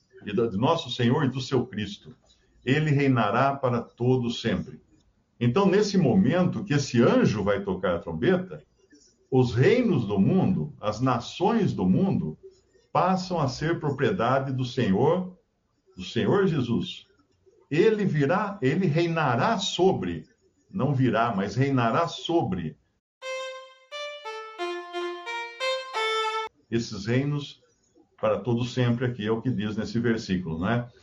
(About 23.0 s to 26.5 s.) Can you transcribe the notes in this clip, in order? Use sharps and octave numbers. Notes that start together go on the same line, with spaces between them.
C5
D5
A4
F4
F4
A#4
C5
A4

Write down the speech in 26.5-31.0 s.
esses reinos para todo sempre, aqui é o que diz nesse versículo, né?